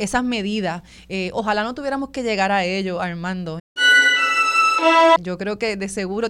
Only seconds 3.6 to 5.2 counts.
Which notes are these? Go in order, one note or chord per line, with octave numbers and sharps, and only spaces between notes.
F#6 B6
E6
E4 E5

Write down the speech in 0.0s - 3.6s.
esas medidas. Eh, ojalá no tuviéramos que llegar a ello, Armando.